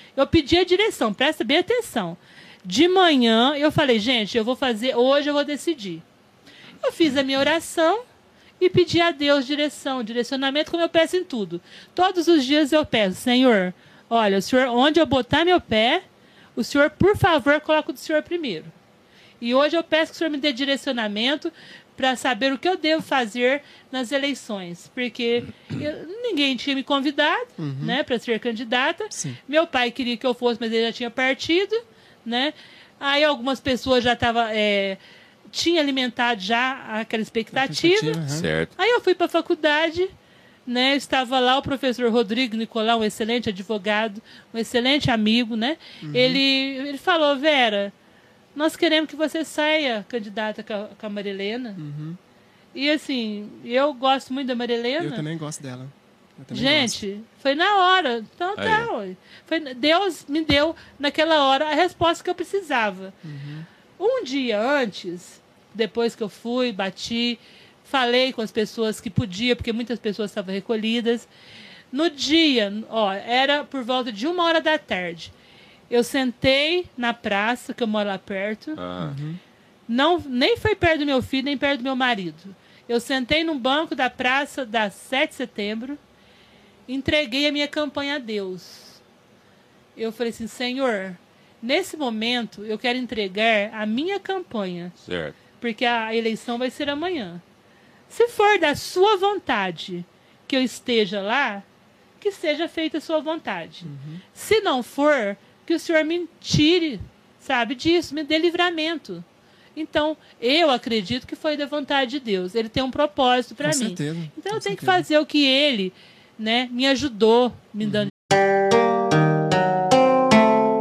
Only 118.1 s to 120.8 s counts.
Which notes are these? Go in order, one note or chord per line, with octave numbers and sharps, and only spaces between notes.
G3
A#3
D#3
F#3
C4
A3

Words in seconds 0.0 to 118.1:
Eu pedi a direção, presta bem atenção. De manhã eu falei, gente, eu vou fazer, hoje eu vou decidir. Eu fiz a minha oração e pedi a Deus direção, direcionamento, como eu peço em tudo. Todos os dias eu peço, Senhor, olha, o Senhor, onde eu botar meu pé, o Senhor, por favor, coloca o do Senhor primeiro. E hoje eu peço que o Senhor me dê direcionamento para saber o que eu devo fazer nas eleições, porque eu- ninguém tinha me convidado, né, para ser candidata. Sim. Meu pai queria que eu fosse, mas ele já tinha partido, né? Aí algumas pessoas já estavam é, tinha alimentado já aquela expectativa. Expectativa, aham. Certo. Aí eu fui para a faculdade, né? Estava lá o professor Rodrigo Nicolau, um excelente advogado, um excelente amigo, né? Ele, ele falou, Vera, nós queremos que você saia candidata com a, Marilena. E assim, eu gosto muito da Marilena. Eu também gosto dela. Gente, foi na hora. Então Aí. tá, ué. Foi, Deus me deu naquela hora a resposta que eu precisava. Um dia antes, depois que eu fui, bati, falei com as pessoas que podia, porque muitas pessoas estavam recolhidas. No dia, ó, era por volta de uma hora da tarde. Eu sentei na praça, que eu moro lá perto. Ah, Não, nem foi perto do meu filho, nem perto do meu marido. Eu sentei num banco da praça da 7 de setembro, entreguei a minha campanha a Deus. Eu falei assim, Senhor, nesse momento eu quero entregar a minha campanha, certo. Porque a eleição vai ser amanhã. Se for da sua vontade que eu esteja lá, que seja feita a sua vontade. Se não for, que o Senhor me tire, sabe, disso, me dê livramento. Então, eu acredito que foi da vontade de Deus. Ele tem um propósito para Com mim. certeza, Então, com eu tenho que certeza. fazer o que ele, né, me ajudou, me dando